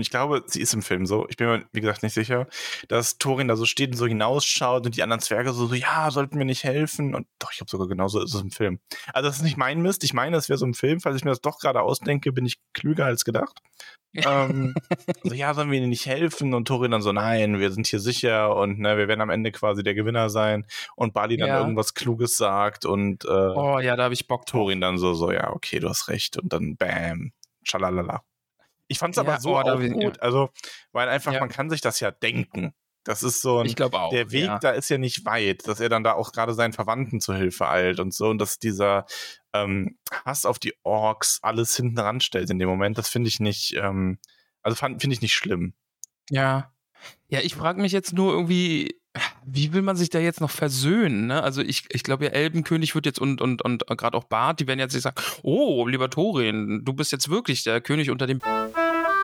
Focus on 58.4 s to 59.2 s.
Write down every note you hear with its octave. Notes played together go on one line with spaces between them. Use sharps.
A2 A3 A4
E4
E4
E4
G4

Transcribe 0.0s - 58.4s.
Ich glaube, sie ist im Film so. Ich bin mir, wie gesagt, nicht sicher, dass Thorin da so steht und so hinausschaut und die anderen Zwerge so, so ja, sollten wir nicht helfen? Und doch, ich glaube sogar genauso ist es im Film. Also das ist nicht mein Mist. Ich meine, es wäre so im Film. Falls ich mir das doch gerade ausdenke, bin ich klüger als gedacht. Ähm, so, ja, sollen wir ihnen nicht helfen? Und Thorin dann so, nein, wir sind hier sicher und ne, wir werden am Ende quasi der Gewinner sein. Und Bali dann Ja. irgendwas Kluges sagt und äh, Oh ja, da habe ich Bock. Thorin dann so, so, ja, okay, du hast recht. Und dann bam, schalalala. Ich fand's aber Ja, so oh, auch gut. Also, weil einfach, man kann sich das ja denken. Das ist so ein, Ich glaube auch. der Weg ja. da ist ja nicht weit, dass er dann da auch gerade seinen Verwandten zur Hilfe eilt und so. Und dass dieser ähm, Hass auf die Orks alles hinten ranstellt in dem Moment, das finde ich nicht, ähm, also finde ich nicht schlimm. Ja. Ja, ich frage mich jetzt nur irgendwie, wie will man sich da jetzt noch versöhnen? Ne? Also ich, ich glaube ja, Elbenkönig wird jetzt und, und, und gerade auch Bart, die werden jetzt nicht sagen, oh, lieber Thorin, du bist jetzt wirklich der König unter dem